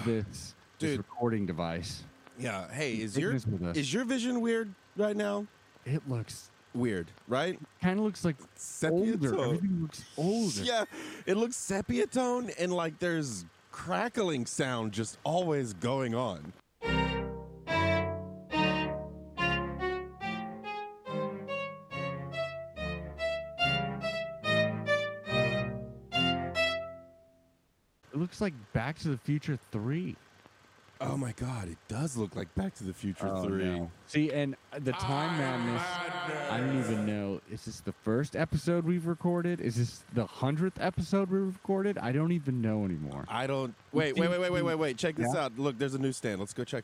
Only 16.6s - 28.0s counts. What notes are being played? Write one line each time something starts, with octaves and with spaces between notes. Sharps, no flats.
C2 C3 E3 G3 A#4
F#2 D3 F#3 E4
D2 D3 F#3 D#4
C#2 C#3 F3 F4
F#4
A2 F3 G4
G#4
G#2 D#3 G3 C5
C#5
F2 C#3 F3 C#5
E5
D2 D3 F3 D#5
E5
C#2 C#3 E3 G3 F5
E5
A2 E3 G3 D#5
D5
C2 A#2 G3 D#5
F2 C3 F3 F5
E5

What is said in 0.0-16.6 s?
this, this recording device. Yeah, hey, is your this with us. is your vision weird right now? It looks Weird, right? kind of looks like Sepia older. tone. Everything looks older. Yeah, it looks sepia tone and like there's crackling sound just always going on.